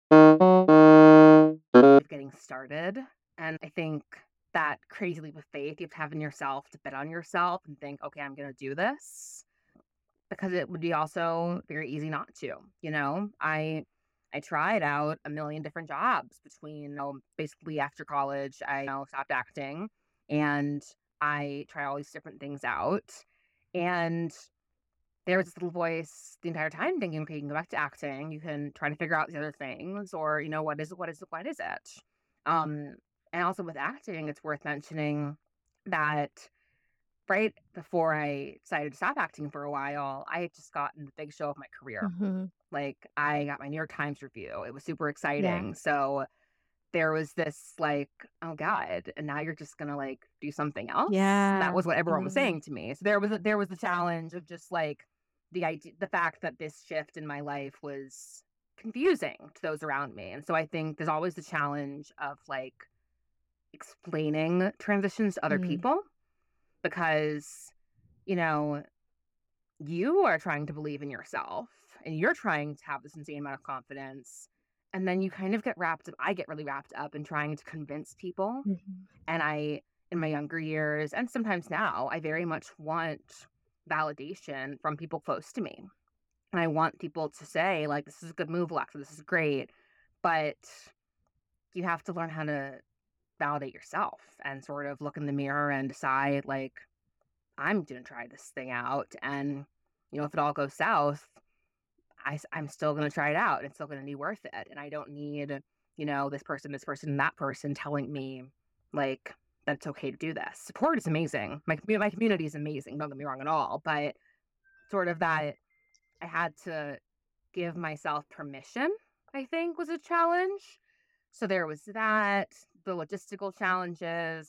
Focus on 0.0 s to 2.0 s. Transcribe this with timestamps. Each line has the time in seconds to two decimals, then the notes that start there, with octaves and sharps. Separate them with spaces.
0.11 D#3
0.40 F#3
0.68 D#3
1.74 B2
1.82 C#3